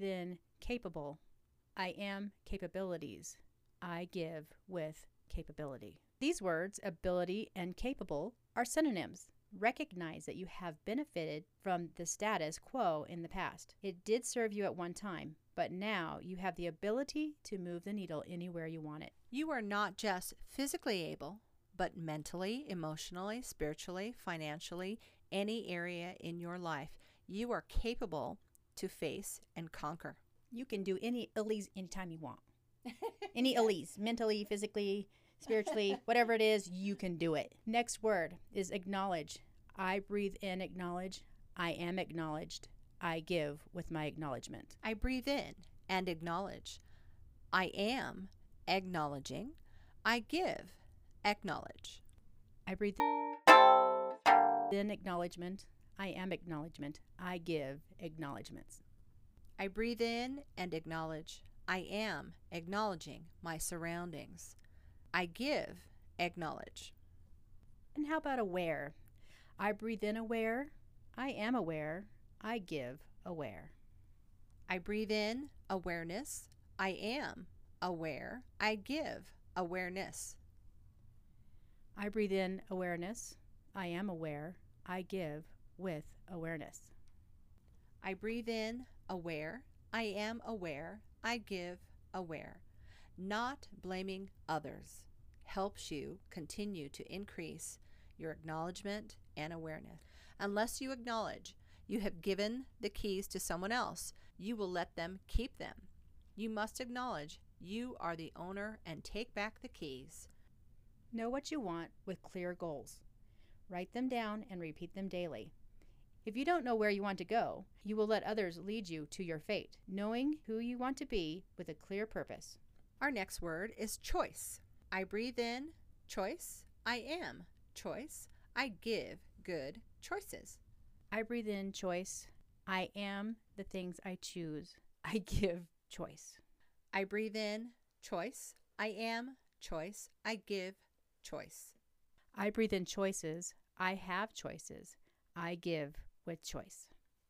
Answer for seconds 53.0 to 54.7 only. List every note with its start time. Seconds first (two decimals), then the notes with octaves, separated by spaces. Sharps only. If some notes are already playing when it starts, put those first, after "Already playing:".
Already playing: D4 A#4
53.47 G3 C4 E4 A4
54.26 D3 G3 A#3